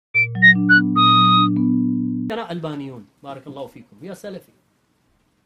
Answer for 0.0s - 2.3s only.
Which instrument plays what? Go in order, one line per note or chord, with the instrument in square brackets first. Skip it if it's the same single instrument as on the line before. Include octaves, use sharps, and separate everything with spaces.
[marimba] A#2 [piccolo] D7
[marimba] F#3
[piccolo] A#6
[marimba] D4
[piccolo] F#6
[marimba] B3
[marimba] A#2 [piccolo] D#6
[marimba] F#3
D4
B3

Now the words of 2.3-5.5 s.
are not Albaniyun. Barakallahu fikum. We are Salafi.